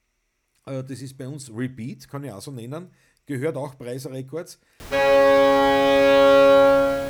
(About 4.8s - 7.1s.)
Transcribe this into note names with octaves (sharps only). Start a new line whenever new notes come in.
C#3 C#4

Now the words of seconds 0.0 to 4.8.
äh, das ist bei uns Repeat, kann ich auch so nennen, gehört auch Preisrecords.